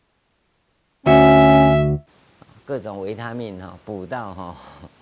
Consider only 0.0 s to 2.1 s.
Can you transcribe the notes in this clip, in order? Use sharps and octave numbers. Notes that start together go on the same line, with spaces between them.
D2 C#4 F#4 E5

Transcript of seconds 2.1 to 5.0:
各种维他命哈补到哈